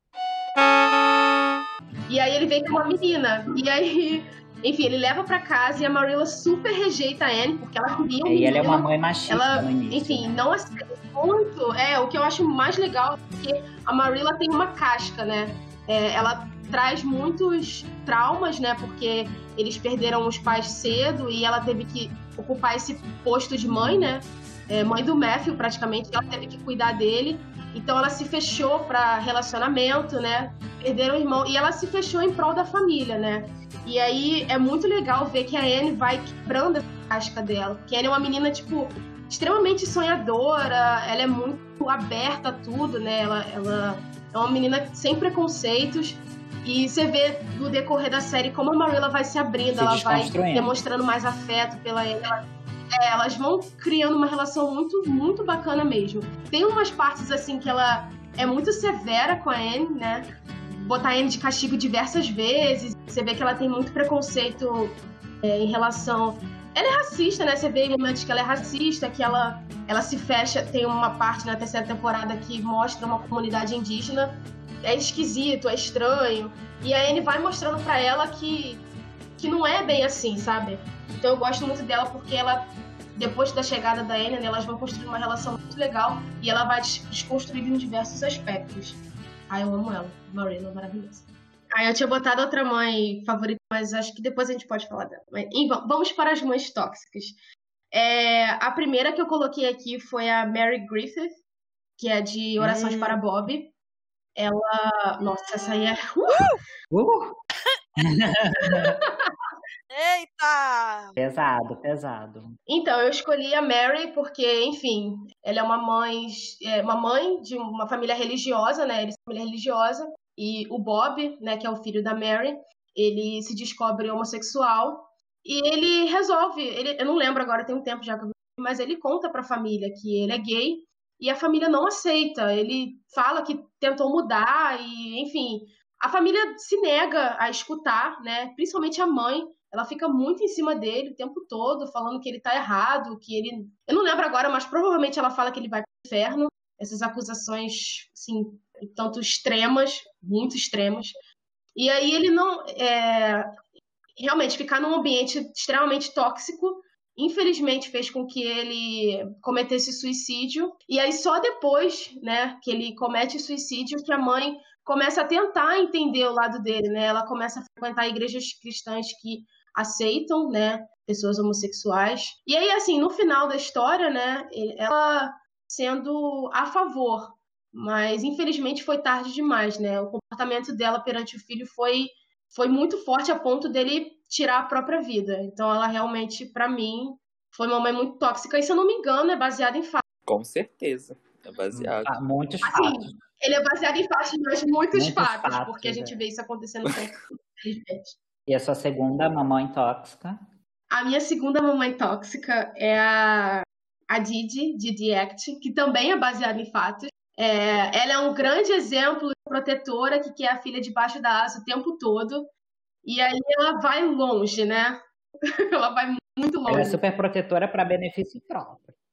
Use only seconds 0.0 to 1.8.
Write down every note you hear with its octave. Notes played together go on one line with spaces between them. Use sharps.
F#5
C#4 A4 D#6
C#4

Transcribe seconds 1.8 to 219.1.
E aí ele vem com uma menina. E aí, enfim, ele leva pra casa e a Marilla super rejeita a Anne, porque ela queria E ela é uma mãe machista Ela, início. enfim, não aceita muito. É, o que eu acho mais legal é porque a Marilla tem uma casca, né? É, ela traz muitos traumas, né? Porque eles perderam os pais cedo e ela teve que ocupar esse posto de mãe, né? É, mãe do Matthew, praticamente, ela teve que cuidar dele. Então ela se fechou para relacionamento, né? Perderam o irmão e ela se fechou em prol da família, né? E aí é muito legal ver que a Anne vai quebrando essa casca dela. A Anne é uma menina, tipo, extremamente sonhadora, ela é muito aberta a tudo, né? Ela, ela é uma menina sem preconceitos. E você vê no decorrer da série como a Marilla vai se abrindo, Se ela vai demonstrando mais afeto pela Anne. Ela- é, elas vão criando uma relação muito, muito bacana mesmo. Tem umas partes assim que ela é muito severa com a Anne, né? Botar a Anne de castigo diversas vezes. Você vê que ela tem muito preconceito é, em relação. Ela é racista, né? Você vê elementos que ela é racista, que ela, ela se fecha. Tem uma parte na terceira temporada que mostra uma comunidade indígena. É esquisito, é estranho. E a Anne vai mostrando pra ela que, que não é bem assim, sabe? Então eu gosto muito dela porque ela, depois da chegada da Anne, né, elas vão construir uma relação muito legal e ela vai des- desconstruindo em diversos aspectos. Ah, eu amo ela. Marilla, maravilhosa. Ah, eu tinha botado outra mãe favorita, mas acho que depois a gente pode falar dela. Mas, va- vamos para as mães tóxicas. É, a primeira que eu coloquei aqui foi a Mary Griffith, que é de Orações Hum. para Bob. Ela. Nossa, essa aí é. Uh! Uh! Eita! Pesado, pesado. Então, eu escolhi a Mary porque, enfim, ela é uma mãe, é, uma mãe de uma família religiosa, né? Eles são família religiosa. E o Bob, né, que é o filho da Mary, ele se descobre homossexual e ele resolve, ele, eu não lembro agora, tem um tempo já que eu vi, mas ele conta pra família que ele é gay e a família não aceita. Ele fala que tentou mudar e, enfim, a família se nega a escutar, né? Principalmente a mãe. Ela fica muito em cima dele o tempo todo, falando que ele tá errado, que ele. Eu não lembro agora, mas provavelmente ela fala que ele vai pro inferno. Essas acusações, assim, tanto extremas, muito extremas. E aí ele não. É... Realmente, ficar num ambiente extremamente tóxico infelizmente fez com que ele cometesse suicídio e aí só depois, né, que ele comete suicídio que a mãe começa a tentar entender o lado dele, né? Ela começa a frequentar igrejas cristãs que aceitam, né, pessoas homossexuais. E aí assim, no final da história, né, ela sendo a favor, mas infelizmente foi tarde demais, né? O comportamento dela perante o filho foi foi muito forte a ponto dele tirar a própria vida. Então ela realmente, para mim, foi uma mãe muito tóxica. E se eu não me engano, é baseada em fatos. Com certeza. É baseado. Ah, Muitos Assim, fatos. ele é baseado em fatos, mas muitos, Muitos fatos, fatos, porque a gente é. vê isso acontecendo infelizmente. E a sua segunda mamãe tóxica? A minha segunda mamãe tóxica é a, a Didi, Didi Act, que também é baseada em fatos. É, ela é um grande exemplo de protetora que quer a filha debaixo da asa o tempo todo. E aí ela vai longe, né? ela vai muito longe. Ela é super protetora para benefício próprio.